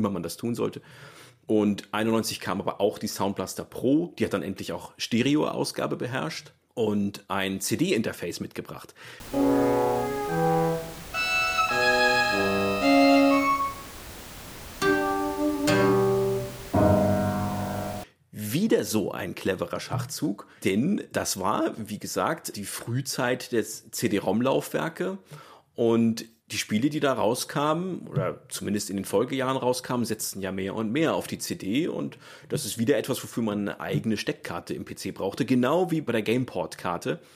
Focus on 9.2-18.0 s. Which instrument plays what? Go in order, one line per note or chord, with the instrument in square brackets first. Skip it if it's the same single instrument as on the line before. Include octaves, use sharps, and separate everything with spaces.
[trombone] B2 [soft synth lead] C#4 [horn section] G#4
[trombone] E3 [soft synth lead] G5
[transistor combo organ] E5 F#5 [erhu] E6
[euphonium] B2 [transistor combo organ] D#5 E6 [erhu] G#5
[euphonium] G2
[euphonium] C#4 [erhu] F5
[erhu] C#6
[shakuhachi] D4 [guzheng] G4
[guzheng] B2 G3
[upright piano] G1 G#2 D#5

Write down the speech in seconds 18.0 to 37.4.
Wieder so ein cleverer Schachzug, denn das war, wie gesagt, die Frühzeit des CD-ROM-Laufwerke und die Spiele, die da rauskamen, oder zumindest in den Folgejahren rauskamen, setzten ja mehr und mehr auf die CD und das ist wieder etwas, wofür man eine eigene Steckkarte im PC brauchte, genau wie bei der Gameport-Karte.